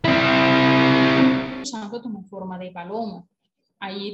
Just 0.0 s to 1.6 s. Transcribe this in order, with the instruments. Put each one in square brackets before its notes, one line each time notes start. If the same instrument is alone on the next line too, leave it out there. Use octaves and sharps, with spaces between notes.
[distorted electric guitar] C4 E4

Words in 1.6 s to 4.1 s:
Santo tomó forma de paloma. Ahí